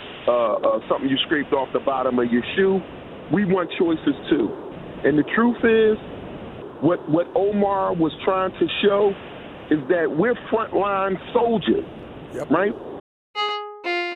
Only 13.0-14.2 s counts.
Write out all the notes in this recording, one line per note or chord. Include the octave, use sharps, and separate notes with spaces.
G#4
F4